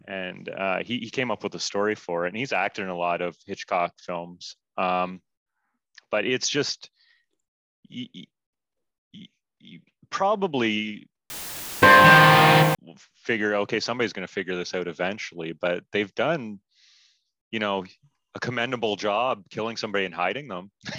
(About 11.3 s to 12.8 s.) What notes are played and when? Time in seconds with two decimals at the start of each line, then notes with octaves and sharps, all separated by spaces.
11.83 G2 C5
12.04 D#3 F3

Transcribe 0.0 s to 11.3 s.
and uh, he he came up with a story for it, and he's acted in a lot of Hitchcock films. Um, but it's just you, you, you probably